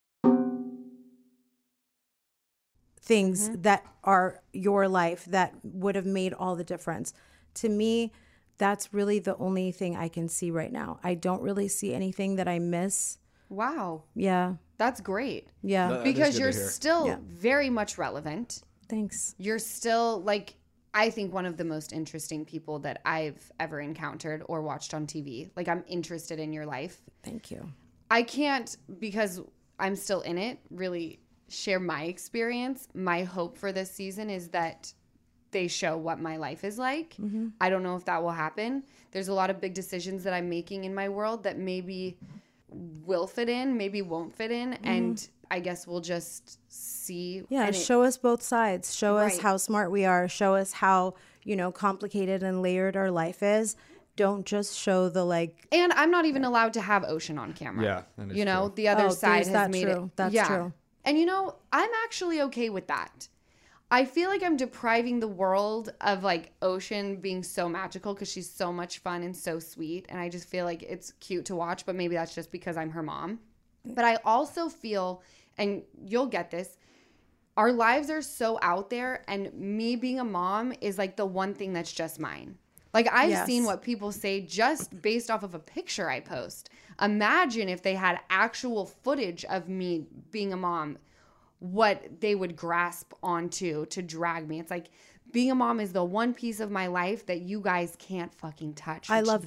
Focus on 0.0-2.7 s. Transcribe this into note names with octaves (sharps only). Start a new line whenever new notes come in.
B3 C4 G4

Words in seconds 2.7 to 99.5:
things Mm-hmm. that are your life that would have made all the difference. To me, that's really the only thing I can see right now. I don't really see anything that I miss. Wow. Yeah. That's great. Yeah. That is because you're still Yeah. very much relevant. Thanks. You're still like I think one of the most interesting people that I've ever encountered or watched on TV. Like I'm interested in your life. Thank you. I can't because I'm still in it really share my experience. My hope for this season is that they show what my life is like. Mm-hmm. I don't know if that will happen. There's a lot of big decisions that I'm making in my world that maybe will fit in, maybe won't fit in, mm-hmm. and I guess we'll just see. Yeah, And it- show us both sides. Show us how smart we are. Show us how, you know, complicated and layered our life is. Don't just show the like And I'm not even allowed to have Ocean on camera. Yeah, that is you know, true. the other Oh, side there's has that made true. it. That's yeah. true. And you know, I'm actually okay with that. I feel like I'm depriving the world of like Ocean being so magical because she's so much fun and so sweet. And I just feel like it's cute to watch, but maybe that's just because I'm her mom. But I also feel, and you'll get this, our lives are so out there, and me being a mom is like the one thing that's just mine. Like I've Yes. seen what people say just based off of a picture I post. Imagine if they had actual footage of me being a mom, what they would grasp onto to drag me. It's like being a mom is the one piece of my life that you guys can't fucking touch. I love